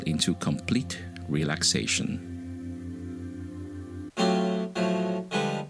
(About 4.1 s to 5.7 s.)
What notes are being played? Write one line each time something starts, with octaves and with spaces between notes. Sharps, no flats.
A2 F#3 C4 F4 G4 C6
A2 F3 F#3
D3 F3 G3 G#3 B4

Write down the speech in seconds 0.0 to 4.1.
into complete relaxation.